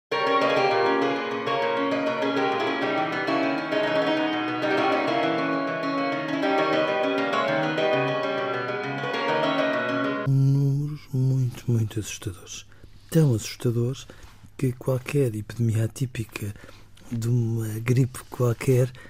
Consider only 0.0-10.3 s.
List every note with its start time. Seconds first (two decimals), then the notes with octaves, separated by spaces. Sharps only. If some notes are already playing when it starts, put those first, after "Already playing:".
0.11 G3 A#4 C#5
0.27 C#4 A#4 C#5
0.41 A#3 B4 D#5
0.49 G#4
0.56 A#3 G4 A#4
0.71 A#2
0.86 C#4
1.01 A#3 G#4 B4
1.16 A#2
1.31 C#4
1.46 A#3 A#4 C#5
1.62 A#2
1.77 C#4
1.91 A#3 B4 D#5
2.06 B2 A#4 C#5
2.21 C#4 G#4 B4
2.36 G#3 G4 A#4
2.52 A#2
2.60 E4 G#4
2.67 C#4
2.81 G3 D#4 G4
2.97 E3
3.12 B3
3.27 A#3 C#4 E4
3.43 D#3
3.58 C#4
3.72 G#3 D#4
3.83 E3 D#4
3.95 C#4
4.02 B3 D#4
4.17 G#3
4.33 B2
4.48 B3
4.62 G3 D#4
4.71 G4
4.77 A#2 C#4 E4
4.92 B3 D#4
5.07 A#3 C#4 E4
5.23 E3
5.38 C#4
5.53 G#3
5.67 E3
5.83 C#4
5.98 A#3
6.12 D#3
6.28 C#4 E4
6.42 G3 D#4 G4
6.58 D#3 A#4 C#5
6.72 B3 B4 D#5
6.87 G3
7.03 C#4
7.18 A#3
7.33 G#3 C#5 E5
7.48 D#3
7.63 B3
7.77 G3 B4 D#5
7.93 C#3
8.08 C#4
8.23 G3
8.38 B2
8.53 B3
8.68 G#3
8.83 C#3
8.98 C#4
9.03 B4
9.13 A#3 A#4 C#5
9.28 D#3 B4 D#5
9.43 C#4 C#5 E5
9.58 A#3 B4 D#5
9.73 B2
9.89 C#4
10.04 G#3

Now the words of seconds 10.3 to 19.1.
números muito, muito assustadores. Tão assustadores que qualquer epidemia atípica de uma gripe qualquer